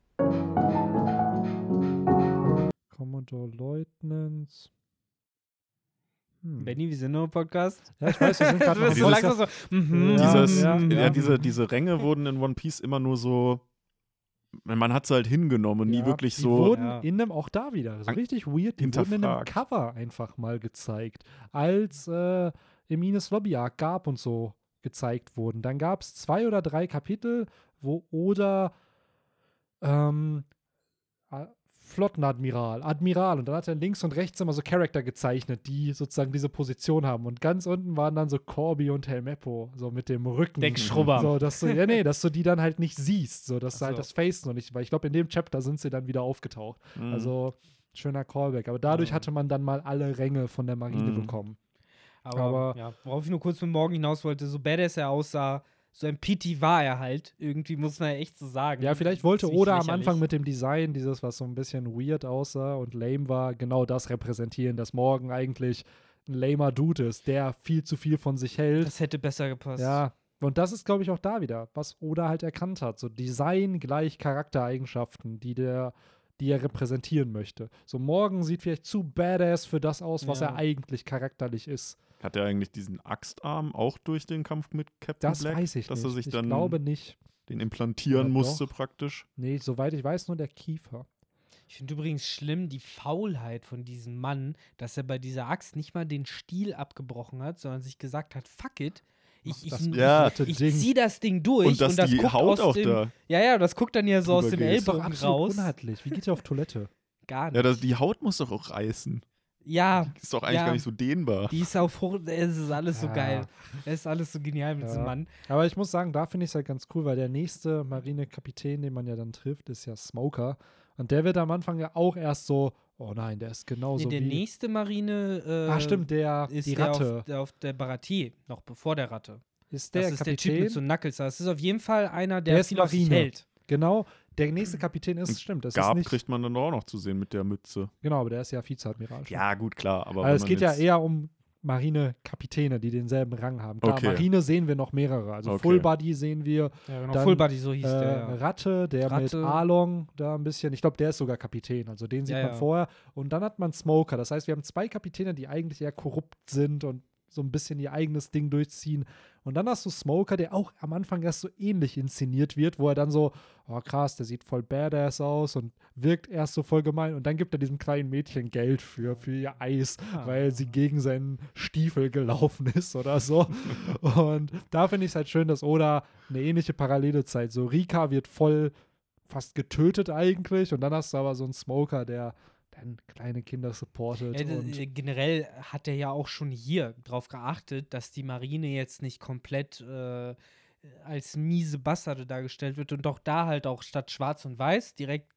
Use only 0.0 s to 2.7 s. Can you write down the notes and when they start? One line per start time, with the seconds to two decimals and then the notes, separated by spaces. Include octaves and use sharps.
0.19 F#2 E3 C#5
0.57 G#2 F#5
0.60 E3
0.75 A5
0.94 A2 E3 G#5
1.07 F#5
1.19 F#5
1.32 A2 F#3
1.69 F#2 C#3 F#3
2.07 E2 C#3 F#3 F#4
2.44 E2 D#3 F#3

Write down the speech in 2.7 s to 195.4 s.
Commodore Lieutenants. Hm. Benny, wir sind nur im Podcast. Ja, ich weiß, wir sind gerade so Dieses- langsam so. mhm, Ja, Dieses, ja, ja, ja. diese, diese Ränge wurden in One Piece immer nur so. Man hat sie halt hingenommen, nie Ja, wirklich die so. wurden Ja. in einem, auch da wieder, so richtig weird, die wurden in einem. Cover einfach mal gezeigt, als äh, Emines Lobby Arc gab und so gezeigt wurden. Dann gab es zwei oder drei Kapitel, wo Oda ähm, Flottenadmiral, Admiral und dann hat er links und rechts immer so Charakter gezeichnet, die sozusagen diese Position haben und ganz unten waren dann so Corby und Helmeppo, so mit dem Rücken. Deckschrubber. So, dass du, ja, nee, dass du die dann halt nicht siehst, so, dass Ach du halt so. das Face noch nicht, weil ich glaube, in dem Chapter sind sie dann wieder aufgetaucht. Mhm. Also, schöner Callback. Aber dadurch Ja. hatte man dann mal alle Ränge von der Marine Mhm. bekommen. Aber, Aber- ja, worauf ich nur kurz mit morgen hinaus wollte, so badass er aussah, so ein PT war er halt. Irgendwie muss man ja echt so sagen. Ja, vielleicht wollte Oda am. Anfang mit dem Design, dieses, was so ein bisschen weird aussah und lame war, genau das repräsentieren, dass Morgan eigentlich ein lamer Dude ist, der viel zu viel von sich hält. Das hätte besser gepasst. Ja, und das ist, glaube ich, auch da wieder, was Oda halt erkannt hat. So Design gleich Charaktereigenschaften, die der die er repräsentieren möchte. So Morgan sieht vielleicht zu badass für das aus, was Ja. er eigentlich charakterlich ist. Hat er eigentlich diesen Axtarm auch durch den Kampf mit Captain Das Black? weiß ich dass nicht. Er sich ich dann, glaube nicht. den implantieren Ja, musste doch. praktisch. Nee, soweit ich weiß, nur der Kiefer. Ich finde übrigens schlimm die Faulheit von diesem Mann, dass er bei dieser Axt nicht mal den Stiel abgebrochen hat, sondern sich gesagt hat, fuck it, ich, ich, das ich, Ja. ich Ding. zieh das Ding durch Und dass das die guckt Haut aus auch dem, da. Ja, ja, das guckt dann ja so aus dem Ellbogen raus. unheimlich. Wie geht ihr auf Toilette? Gar nicht. Ja, das, die Haut muss doch auch reißen. Ja, Ist doch eigentlich Ja. gar nicht so dehnbar. die ist auf hoch, es ist alles so Ja. geil. Es ist alles so genial mit Ja. diesem Mann. Aber ich muss sagen, da finde ich es halt ganz cool, weil der nächste Marinekapitän, den man ja dann trifft, ist ja Smoker. Und der wird am Anfang ja auch erst so, oh nein, der ist genauso Nee, der wie. nächste Marine äh, ah, stimmt, der, ist die der Ratte. auf, der auf der Baratier, noch bevor der Ratte. ist der das ist der Typ Kapitän. mit so Knuckles. Das ist auf jeden Fall einer, der, Der viel auf hält. Genau, der nächste Kapitän ist, stimmt, das Gab ist nicht. kriegt man dann auch noch zu sehen mit der Mütze. Genau, aber der ist ja Vizeadmiral. schon. Ja, gut, klar. Aber Also es geht ja eher um Marinekapitäne, die denselben Rang haben. Klar, Okay. Marine sehen wir noch mehrere. Also Okay. Full Body sehen wir, Ja, genau. Dann, Full Body, so äh, hieß der. Ja. Ratte, der mit Ratte. Along da ein bisschen. Ich glaube, der ist sogar Kapitän. Also den sieht Ja, man ja. vorher. Und dann hat man Smoker. Das heißt, wir haben zwei Kapitäne, die eigentlich eher korrupt sind und so ein bisschen ihr eigenes Ding durchziehen. Und dann hast du Smoker, der auch am Anfang erst so ähnlich inszeniert wird, wo er dann so, oh krass, der sieht voll badass aus und wirkt erst so voll gemein. Und dann gibt er diesem kleinen Mädchen Geld für, für ihr Eis, Ah. weil sie gegen seinen Stiefel gelaufen ist oder so. und da finde ich es halt schön, dass Oda eine ähnliche Parallele zeigt. So, Rika wird voll fast getötet eigentlich und dann hast du aber so einen Smoker, der dann kleine Kinder supportet. Ja, d- und äh, generell hat er ja auch schon hier drauf geachtet, dass die Marine jetzt nicht komplett äh, als miese Bastarde dargestellt wird und doch da halt auch statt schwarz und weiß direkt